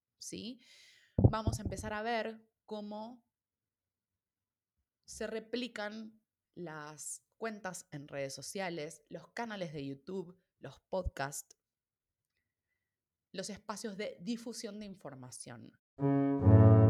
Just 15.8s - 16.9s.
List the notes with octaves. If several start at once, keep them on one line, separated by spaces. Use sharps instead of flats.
C#3
F#2 A2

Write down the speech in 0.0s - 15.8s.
¿sí? Vamos a empezar a ver cómo se replican las cuentas en redes sociales, los canales de YouTube, los podcasts, los espacios de difusión de información.